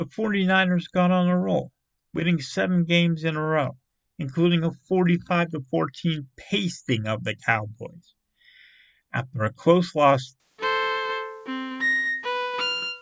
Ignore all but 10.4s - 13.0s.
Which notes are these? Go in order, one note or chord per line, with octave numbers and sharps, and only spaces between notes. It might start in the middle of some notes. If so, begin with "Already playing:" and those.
A4 C5
C4
A#6
B4
F6